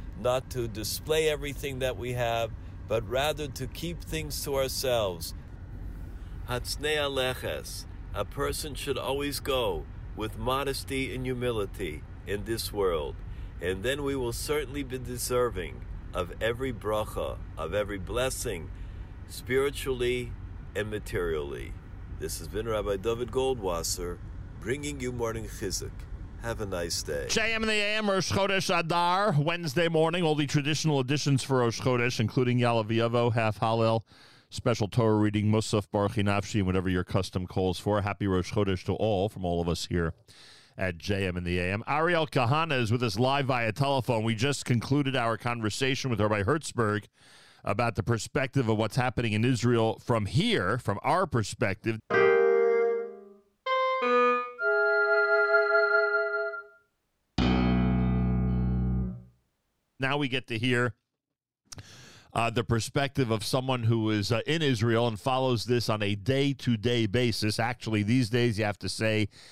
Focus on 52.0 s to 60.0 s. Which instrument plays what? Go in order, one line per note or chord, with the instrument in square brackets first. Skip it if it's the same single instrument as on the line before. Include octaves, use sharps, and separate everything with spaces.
[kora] G#3 G4 [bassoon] A#3
[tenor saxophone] C5
B3
[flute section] G#4 E5 F6
[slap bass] B1 A2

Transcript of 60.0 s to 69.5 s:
Now we get to hear uh, the perspective of someone who is uh, in Israel and follows this on a day to day basis. Actually, these days you have to say